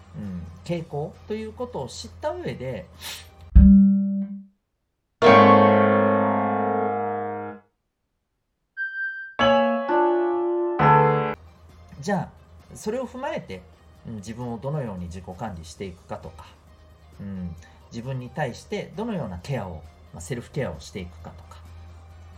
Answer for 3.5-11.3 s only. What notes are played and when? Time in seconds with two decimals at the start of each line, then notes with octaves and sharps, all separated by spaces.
3.56 G3
5.22 G#2 A3 A#3 C4 C#5
8.77 G6
9.39 A#3 C#5 E5 G#5 F#7
9.89 D4 F4
10.79 D2 D3 G#4 A4 B4